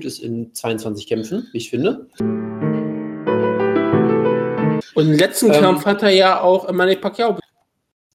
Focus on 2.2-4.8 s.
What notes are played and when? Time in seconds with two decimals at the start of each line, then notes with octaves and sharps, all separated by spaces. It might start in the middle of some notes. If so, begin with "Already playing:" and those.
Already playing: A2 F#3 A3 G4
2.61 D#3 A3
3.27 A2 F#3 A3 B4
3.43 B4
3.60 G4
3.76 E4
3.92 C3 E3 A3 F#4
4.09 A4
4.25 B4
4.57 D#3 A3 A4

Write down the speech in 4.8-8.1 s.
Und im letzten Ähm, Kampf hat er ja auch Manny Pacquiao.